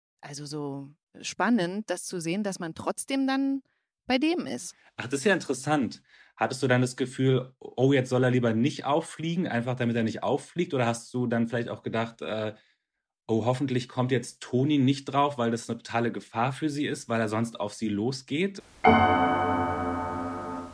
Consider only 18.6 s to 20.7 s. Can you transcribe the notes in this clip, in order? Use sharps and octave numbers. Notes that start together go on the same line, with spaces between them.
G1 F2 A4 F#5 C7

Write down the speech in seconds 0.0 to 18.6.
also so spannend, das zu sehen, dass man trotzdem dann bei dem ist. Ach, das ist ja interessant. Hattest du dann das Gefühl, oh, jetzt soll er lieber nicht auffliegen, einfach damit er nicht auffliegt? Oder hast du dann vielleicht auch gedacht, äh, oh, hoffentlich kommt jetzt Toni nicht drauf, weil das eine totale Gefahr für sie ist, weil er sonst auf sie losgeht?